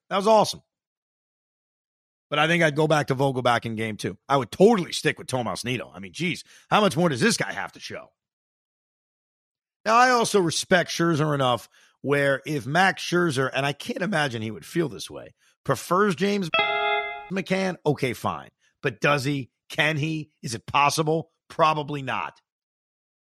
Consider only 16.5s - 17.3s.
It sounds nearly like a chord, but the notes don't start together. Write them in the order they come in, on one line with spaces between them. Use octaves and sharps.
E5 G#4 F5